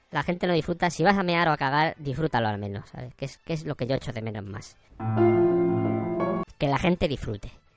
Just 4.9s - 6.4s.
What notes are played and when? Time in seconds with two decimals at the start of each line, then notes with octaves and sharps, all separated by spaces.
5.00 A2
5.16 E4 F4 F5
5.34 F3
5.51 C#4
5.68 A2
5.85 E4
6.02 F3
6.19 G3 C#5 C#6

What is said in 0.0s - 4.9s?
La gente no disfruta. Si vas a mear o a cagar, disfrútalo al menos, ¿sabes? Que es, que es lo que yo echo de menos más.